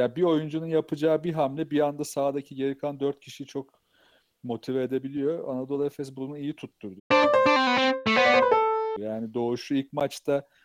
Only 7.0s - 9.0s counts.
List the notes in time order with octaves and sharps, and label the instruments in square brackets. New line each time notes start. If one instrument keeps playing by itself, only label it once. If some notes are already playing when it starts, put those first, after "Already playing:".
[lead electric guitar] D4 [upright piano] C5
[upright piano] D5
C5
[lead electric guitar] D4
C4
B3
C4
A3
[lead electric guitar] B3 [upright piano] C5
[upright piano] D5
C5
B4
A4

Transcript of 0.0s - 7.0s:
Yani bir oyuncunun yapacağı bir hamle bir anda sahadaki geri kalan dört kişiyi çok motive edebiliyor. Anadolu Efes bunu iyi tutturdu.